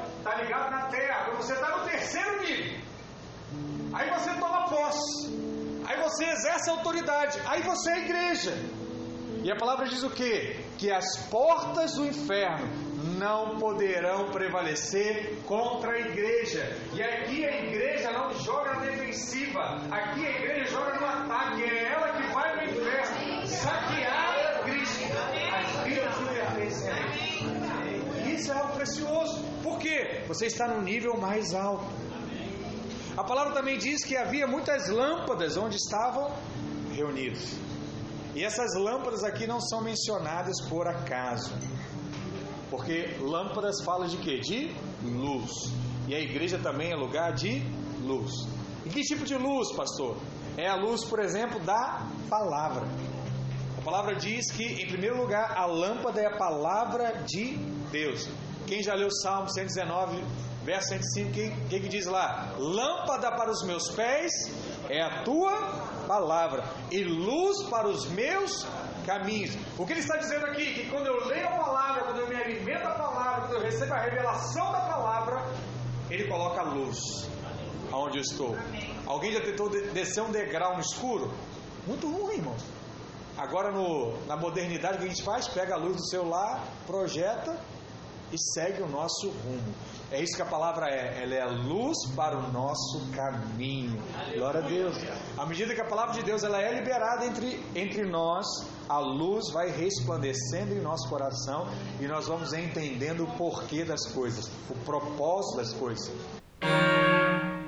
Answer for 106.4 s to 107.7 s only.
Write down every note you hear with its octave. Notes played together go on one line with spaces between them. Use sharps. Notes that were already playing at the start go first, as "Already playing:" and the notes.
D#3 F3 C#5